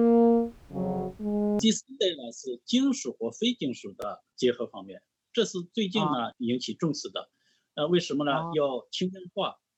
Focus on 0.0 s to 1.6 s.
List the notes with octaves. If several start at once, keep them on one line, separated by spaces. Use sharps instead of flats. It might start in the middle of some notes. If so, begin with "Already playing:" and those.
Already playing: A#3
F2 C#3 F#3
G#3